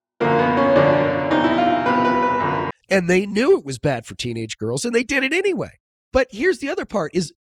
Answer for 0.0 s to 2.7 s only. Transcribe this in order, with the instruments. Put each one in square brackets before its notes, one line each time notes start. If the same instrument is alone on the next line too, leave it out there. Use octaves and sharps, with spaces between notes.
[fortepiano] F#2 D3 F3 A#3
B3
C#4
F#2 D3 F3 D4
E2 C3 F3 D#4
E4
F4
E2 C3 F3 B4
B4
B4
F#2 D3 F3